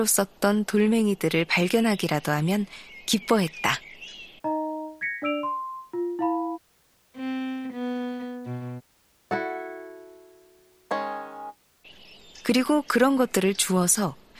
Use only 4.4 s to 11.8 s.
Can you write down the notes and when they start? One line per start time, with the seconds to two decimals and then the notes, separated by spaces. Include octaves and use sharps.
4.44 D#4 D#5 A#5
5.01 G#6 A#6 B6 C#7
5.22 D4 D5 E6 D7 F7
5.43 C6
5.93 F4
6.19 E4 F5 B5
7.17 C4
7.73 B3
8.46 B2
9.31 E4 F#4 A4 F#5
10.91 D#3 G#3 C#4